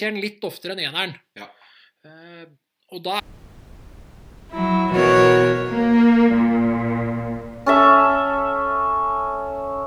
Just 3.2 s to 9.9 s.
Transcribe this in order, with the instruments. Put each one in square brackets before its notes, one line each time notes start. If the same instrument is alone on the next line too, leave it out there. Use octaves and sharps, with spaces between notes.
[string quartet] F#3 E4
B2 E3 B3 F#4 A#4 C#5
[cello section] A#3
A#2
[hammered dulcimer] C#4 A4 E5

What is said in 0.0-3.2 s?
ser den litt oftere enn eneren. Ja. Uh, og da